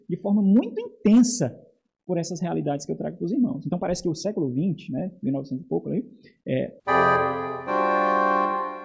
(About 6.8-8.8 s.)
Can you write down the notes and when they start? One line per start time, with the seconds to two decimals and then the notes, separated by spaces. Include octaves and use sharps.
6.88 F2 C3 G#4 D5 G5 B5
7.22 C3
7.67 G3 D4 F4 F#4 C5 G5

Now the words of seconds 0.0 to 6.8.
de forma muito intensa por essas realidades que eu trago para os irmãos. Então parece que o século XX, né, 1900 e pouco aí, é,